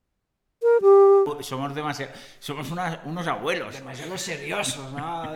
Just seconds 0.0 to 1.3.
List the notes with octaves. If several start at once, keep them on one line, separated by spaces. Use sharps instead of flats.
A#4
G4